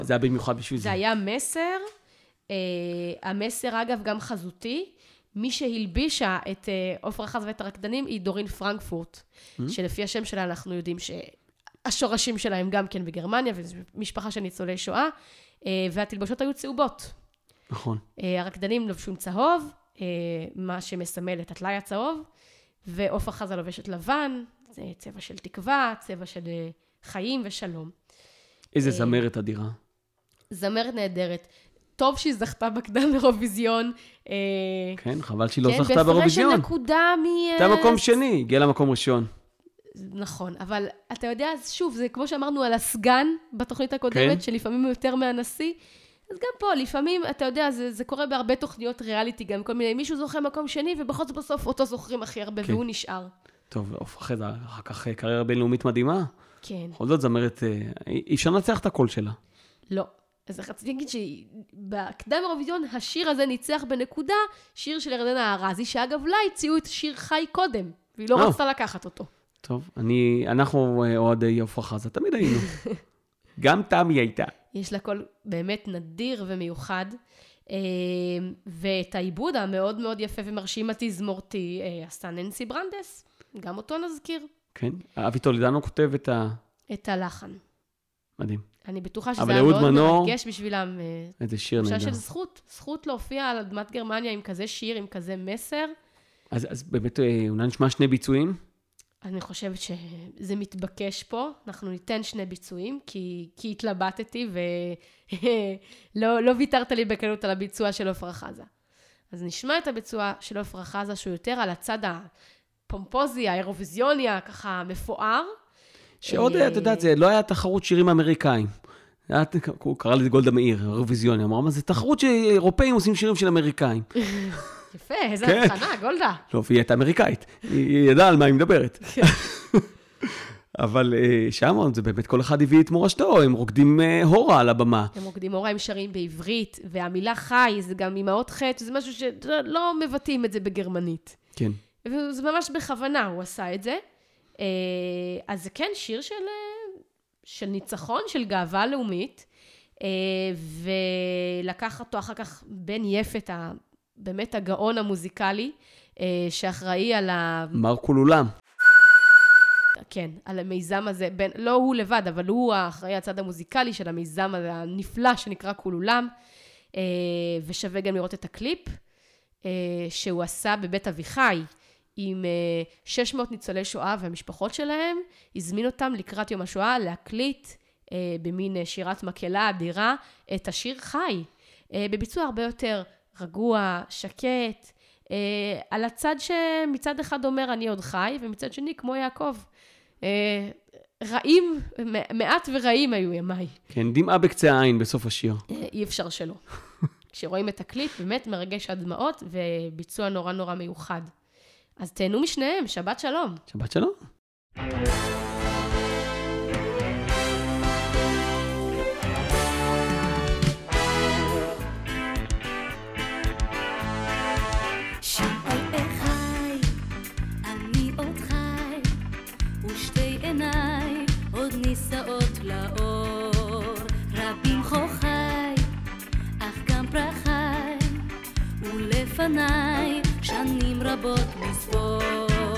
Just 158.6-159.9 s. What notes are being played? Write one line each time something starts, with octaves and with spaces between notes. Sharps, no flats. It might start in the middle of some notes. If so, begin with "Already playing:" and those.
F#6